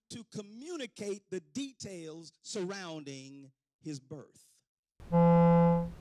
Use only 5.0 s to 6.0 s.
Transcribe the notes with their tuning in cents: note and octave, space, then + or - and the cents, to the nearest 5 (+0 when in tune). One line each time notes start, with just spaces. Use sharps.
F3 -45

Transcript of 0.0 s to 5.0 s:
to communicate the details surrounding his birth.